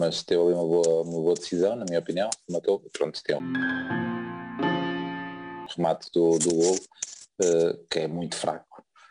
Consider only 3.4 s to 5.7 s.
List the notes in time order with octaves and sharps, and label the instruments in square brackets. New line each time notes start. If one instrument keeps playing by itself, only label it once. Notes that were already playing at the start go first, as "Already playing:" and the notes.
Already playing: [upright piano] C3 F3
G#6
G6
G#6
A#2 F3
C#3 F3